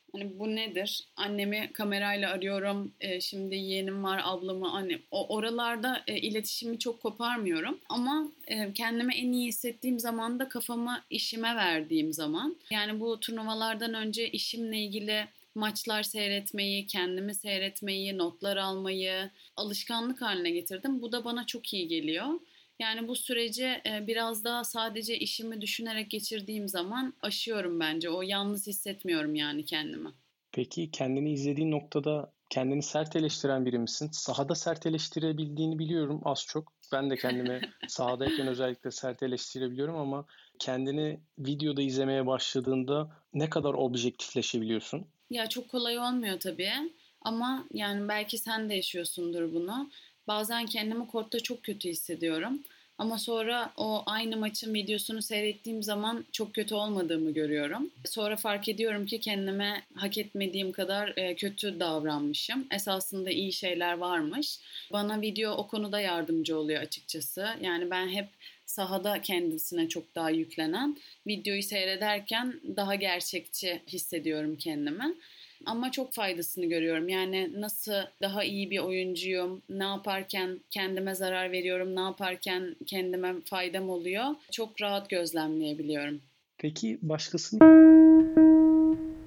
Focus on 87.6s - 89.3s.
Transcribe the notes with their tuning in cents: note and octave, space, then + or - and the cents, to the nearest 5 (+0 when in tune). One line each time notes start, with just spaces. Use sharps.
D#4 +40
D#4 +30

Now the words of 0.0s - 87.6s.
Hani bu nedir? Annemi kamerayla arıyorum. E, şimdi yeğenim var, ablamı. Hani o oralarda e, iletişimi çok koparmıyorum. Ama e, kendime en iyi hissettiğim zaman da kafamı işime verdiğim zaman. Yani bu turnuvalardan önce işimle ilgili maçlar seyretmeyi, kendimi seyretmeyi, notlar almayı alışkanlık haline getirdim. Bu da bana çok iyi geliyor. Yani bu süreci e, biraz daha sadece işimi düşünerek geçirdiğim zaman aşıyorum bence. O yalnız hissetmiyorum yani kendimi. Peki kendini izlediğin noktada kendini sert eleştiren biri misin? Sahada sert eleştirebildiğini biliyorum az çok. Ben de kendimi sahadayken özellikle sert eleştirebiliyorum ama kendini videoda izlemeye başladığında ne kadar objektifleşebiliyorsun? Ya çok kolay olmuyor tabii. Ama yani belki sen de yaşıyorsundur bunu. Bazen kendimi kortta çok kötü hissediyorum. Ama sonra o aynı maçın videosunu seyrettiğim zaman çok kötü olmadığımı görüyorum. Sonra fark ediyorum ki kendime hak etmediğim kadar e, kötü davranmışım. Esasında iyi şeyler varmış. Bana video o konuda yardımcı oluyor açıkçası. Yani ben hep sahada kendisine çok daha yüklenen videoyu seyrederken daha gerçekçi hissediyorum kendimi. Ama çok faydasını görüyorum. Yani nasıl daha iyi bir oyuncuyum, ne yaparken kendime zarar veriyorum, ne yaparken kendime faydam oluyor. Çok rahat gözlemleyebiliyorum. Peki başkasını